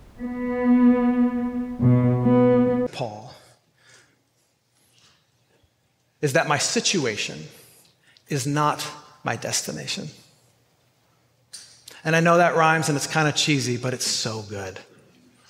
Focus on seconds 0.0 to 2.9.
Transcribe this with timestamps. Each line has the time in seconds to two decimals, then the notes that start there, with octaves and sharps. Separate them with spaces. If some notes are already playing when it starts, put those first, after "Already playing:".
0.20 B3
1.82 B2
2.24 B3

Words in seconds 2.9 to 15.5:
Paul, is that my situation is not my destination. And I know that rhymes and it's kind of cheesy, but it's so good.